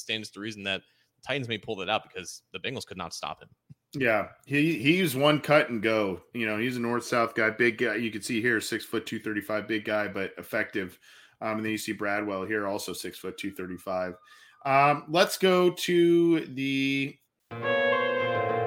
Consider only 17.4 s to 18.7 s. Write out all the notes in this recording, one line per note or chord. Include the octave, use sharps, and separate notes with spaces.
A#2
B2 C#5
C5
A#2
A2
A#2